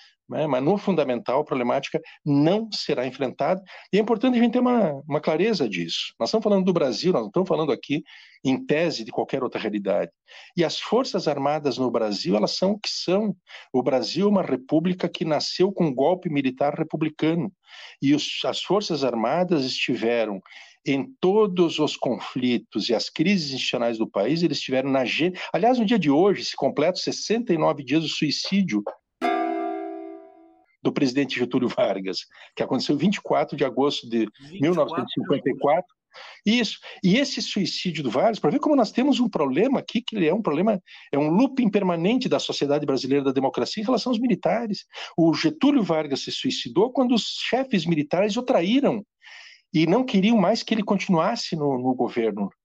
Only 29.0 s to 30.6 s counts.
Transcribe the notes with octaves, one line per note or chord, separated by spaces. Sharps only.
E4 G4 F5 F#5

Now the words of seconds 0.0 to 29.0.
né, mas no fundamental a problemática não será enfrentada, e é importante a gente ter uma, uma clareza disso. Nós estamos falando do Brasil, nós não estamos falando aqui em tese de qualquer outra realidade. E as Forças Armadas no Brasil, elas são o que são. O Brasil é uma república que nasceu com um golpe militar republicano, e os, as Forças Armadas estiveram em todos os conflitos e as crises institucionais do país, eles estiveram na. Aliás, no dia de hoje se completa 69 dias do suicídio